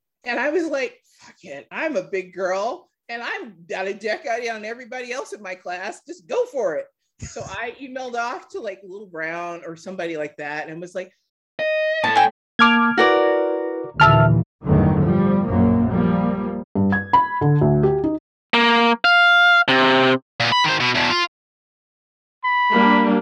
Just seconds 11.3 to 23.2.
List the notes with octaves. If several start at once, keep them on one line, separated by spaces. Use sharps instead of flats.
D#5
A2 A3 A5
G5 G#5
A#3 A5 D6 F6 G#6
E4 F#4 A#4 B4 D5
D#2 A#2 D3 E3 E5 A5 F6
G1 E2 A2 D3 D#3 F#3
F3 G3
A#1 F#2 A#3
F3 G3 A#3
G2
G#6
B5
D3
D2
G4
D#4
A#3
F5
C3
A#2 B3
B5
D#3 C5
B2
E2 B2
F4
B5
G3 A#3 D4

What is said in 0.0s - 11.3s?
And I was like, fuck it, I'm a big girl and I'm got a deck out on everybody else in my class. Just go for it. So I emailed off to like Little Brown or somebody like that and was like,